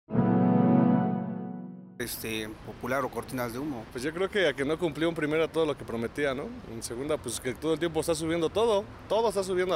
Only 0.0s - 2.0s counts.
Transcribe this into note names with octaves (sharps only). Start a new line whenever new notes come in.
A#2 C#3 E3 F#3 A3 B3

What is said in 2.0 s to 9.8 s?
este, popular o cortinas de humo. Pues yo creo que a que no cumplió en primera todo lo que prometía, ¿no? En segunda, pues que todo el tiempo está subiendo todo. Todo está subiendo